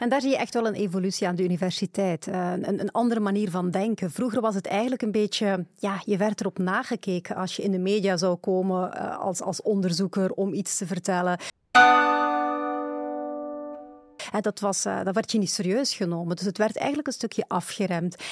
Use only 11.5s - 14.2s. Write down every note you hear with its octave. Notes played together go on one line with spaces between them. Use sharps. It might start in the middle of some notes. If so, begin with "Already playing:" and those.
B3 D4 D#6 F#6